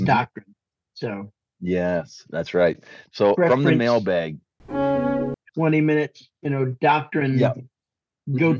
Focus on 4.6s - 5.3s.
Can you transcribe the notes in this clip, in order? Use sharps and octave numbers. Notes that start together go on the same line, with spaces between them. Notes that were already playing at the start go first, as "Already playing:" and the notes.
C#3 C#4
B3
C#3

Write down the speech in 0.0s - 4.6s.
doctrine. So yes, that's right. So from the mailbag,